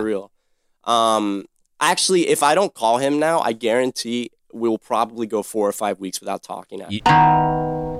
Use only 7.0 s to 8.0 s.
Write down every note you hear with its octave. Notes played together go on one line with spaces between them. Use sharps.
D#3 B3 E4 A#5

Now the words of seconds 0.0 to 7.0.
real. Um, actually, if I don't call him now, I guarantee we will probably go four or five weeks without talking. After